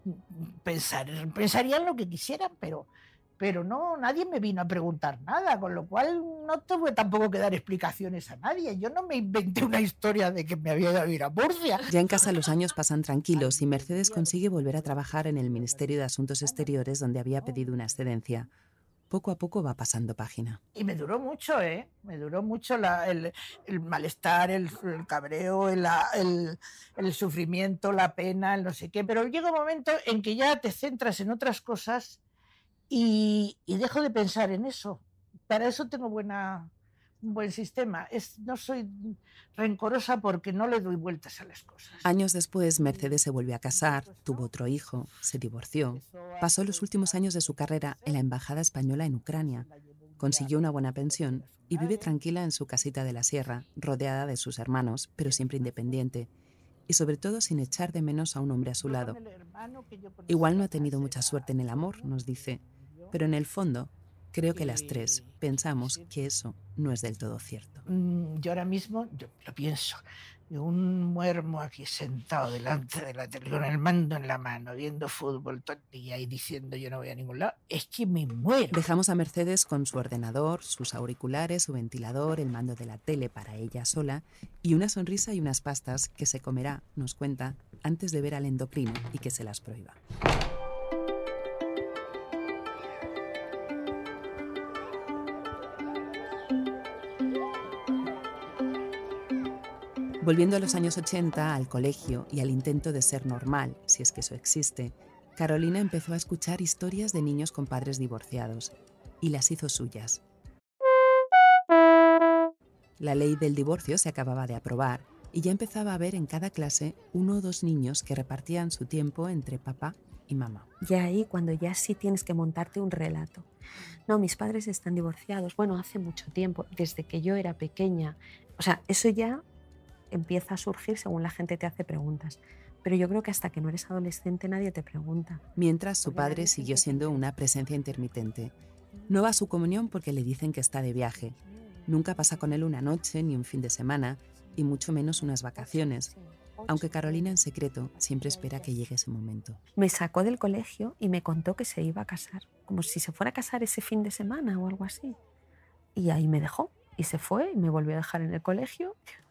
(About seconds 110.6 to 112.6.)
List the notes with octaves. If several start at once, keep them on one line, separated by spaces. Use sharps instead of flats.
C5
F#5
E4
E4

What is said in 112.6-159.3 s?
La ley del divorcio se acababa de aprobar y ya empezaba a ver en cada clase uno o dos niños que repartían su tiempo entre papá y mamá. Y ahí cuando ya sí tienes que montarte un relato. No, mis padres están divorciados. Bueno, hace mucho tiempo, desde que yo era pequeña. O sea, eso ya empieza a surgir según la gente te hace preguntas. Pero yo creo que hasta que no eres adolescente nadie te pregunta. Mientras su padre siguió siendo una presencia intermitente. No va a su comunión porque le dicen que está de viaje. Nunca pasa con él una noche ni un fin de semana, y mucho menos unas vacaciones, aunque Carolina en secreto siempre espera que llegue ese momento. Me sacó del colegio y me contó que se iba a casar, como si se fuera a casar ese fin de semana o algo así. Y ahí me dejó y se fue y me volvió a dejar en el colegio